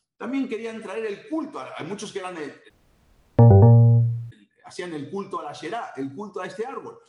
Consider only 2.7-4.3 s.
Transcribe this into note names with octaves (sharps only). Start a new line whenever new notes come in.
A#2
G2
A#2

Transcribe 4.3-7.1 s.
hacían el culto a la Sherá, el culto a este árbol.